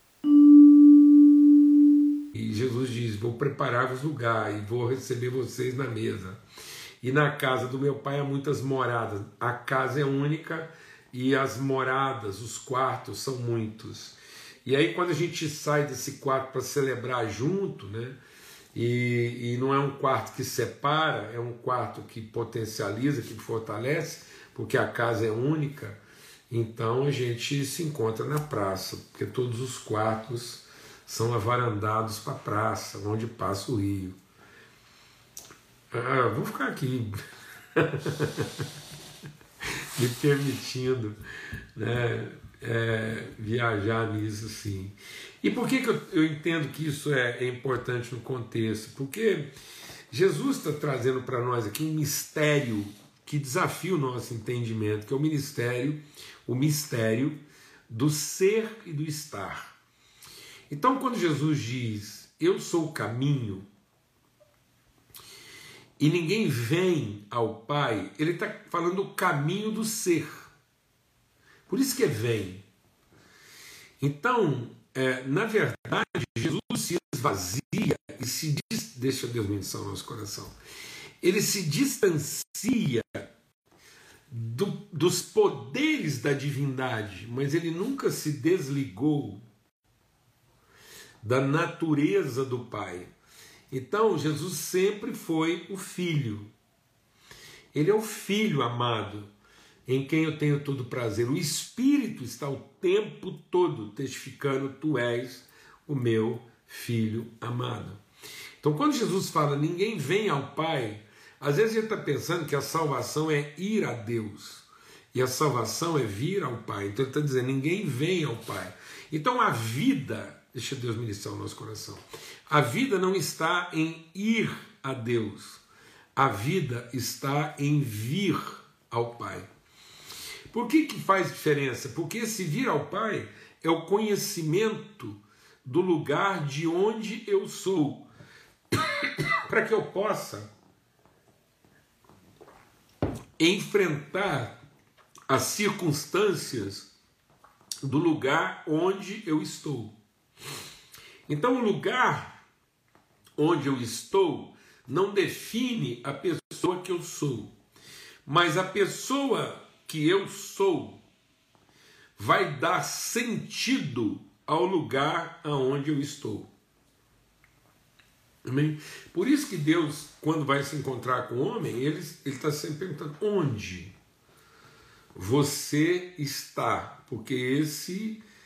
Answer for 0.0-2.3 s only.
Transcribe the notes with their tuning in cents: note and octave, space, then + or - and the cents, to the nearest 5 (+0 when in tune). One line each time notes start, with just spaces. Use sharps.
D4 -10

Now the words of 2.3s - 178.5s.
E Jesus diz: Vou preparar-vos lugar e vou receber vocês na mesa. E na casa do meu pai há muitas moradas. A casa é única e as moradas, os quartos são muitos. E aí, quando a gente sai desse quarto para celebrar junto, né? E, e não é um quarto que separa, é um quarto que potencializa, que fortalece, porque a casa é única. Então a gente se encontra na praça, porque todos os quartos são avarandados para a praça, onde passa o rio. Ah, vou ficar aqui me permitindo né, é, viajar nisso sim. E por que, que eu, eu entendo que isso é, é importante no contexto? Porque Jesus está trazendo para nós aqui um mistério que desafia o nosso entendimento, que é o ministério, o mistério do ser e do estar. Então, quando Jesus diz, Eu sou o caminho, e ninguém vem ao Pai, ele está falando o caminho do ser. Por isso que é vem. Então, é, na verdade, Jesus se esvazia e se diz, deixa Deus mencionar o nosso coração. Ele se distancia do, dos poderes da divindade, mas ele nunca se desligou da natureza do Pai. Então, Jesus sempre foi o Filho. Ele é o Filho amado, em quem eu tenho todo prazer. O Espírito está o tempo todo testificando: Tu és o meu Filho amado. Então, quando Jesus fala ninguém vem ao Pai, às vezes a gente está pensando que a salvação é ir a Deus e a salvação é vir ao Pai. Então, ele está dizendo: ninguém vem ao Pai. Então, a vida Deixa Deus ministrar o nosso coração. A vida não está em ir a Deus, a vida está em vir ao Pai. Por que, que faz diferença? Porque esse vir ao Pai é o conhecimento do lugar de onde eu sou, para que eu possa enfrentar as circunstâncias do lugar onde eu estou. Então, o lugar onde eu estou não define a pessoa que eu sou, mas a pessoa que eu sou vai dar sentido ao lugar aonde eu estou. Amém? Por isso que Deus, quando vai se encontrar com o homem, ele está sempre perguntando onde você está, porque esse